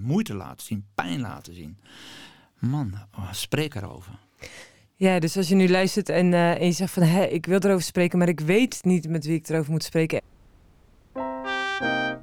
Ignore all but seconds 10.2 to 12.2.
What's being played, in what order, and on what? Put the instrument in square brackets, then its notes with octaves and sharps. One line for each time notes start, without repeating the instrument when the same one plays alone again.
[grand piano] C4 E5 A#5
[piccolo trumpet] G4
[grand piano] C3 A#3 D#4 [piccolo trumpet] G5